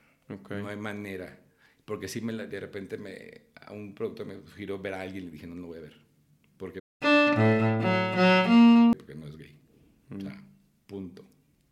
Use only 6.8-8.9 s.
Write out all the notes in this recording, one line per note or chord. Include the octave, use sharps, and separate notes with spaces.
D4
A2
F#3
F#3
A#3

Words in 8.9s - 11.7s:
Porque no es gay. O sea, mm. punto.